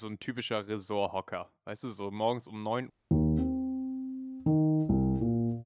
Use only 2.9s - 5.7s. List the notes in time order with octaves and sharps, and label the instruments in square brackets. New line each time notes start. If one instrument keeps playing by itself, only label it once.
[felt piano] D#2
C4
D#3
C2
A#2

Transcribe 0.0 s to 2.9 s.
so ein typischer Resort-Hocker. Weißt du, so morgens um 9